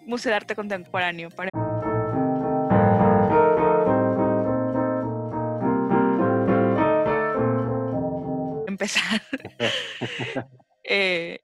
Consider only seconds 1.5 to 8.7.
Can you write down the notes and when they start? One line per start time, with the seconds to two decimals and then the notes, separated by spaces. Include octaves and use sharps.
1.53 A#1 A2 A3 D#4 A4
1.82 A#1 A2 A3 D#4 A4
2.12 C3 D#3 A3
2.41 C3 D#3 A3
2.70 A1 G2 D3 F3 A#3
2.98 A1 G2 D3 F3 A#3
3.28 D3 F3 A3 D#4 A#4
3.57 D3 F3 A3 D#4 A#4
3.85 A2 G3 C4 D#4
4.15 A2 G3 C4 D#4
4.44 A#2 A3 C4 D#4 A4
4.73 A#2 A3 C4 D#4 A4
5.02 A#2 A3 D#4
5.31 A#2 A3 D#4
5.61 C3 G3 A#3 F4
5.89 C3 G3 A#3 F4
6.18 A2 G3 C4 F4
6.47 A2 G3 C4 F4
6.76 D3 A3 D#4 A4 D5
7.06 D3 A3 D#4 A4 D5
7.34 A#2 A3 C4
7.64 A#2 A3 C4
7.92 F2 C3 D#3
8.22 F2 C3 D#3
8.51 D3 A3